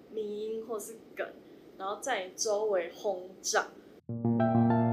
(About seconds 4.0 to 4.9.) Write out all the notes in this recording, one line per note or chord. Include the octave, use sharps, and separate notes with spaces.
A#2
A#2
A#2 E5 G5
A#2
A#2 F5 A5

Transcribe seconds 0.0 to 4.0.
迷因或是梗，然后在你周围轰炸？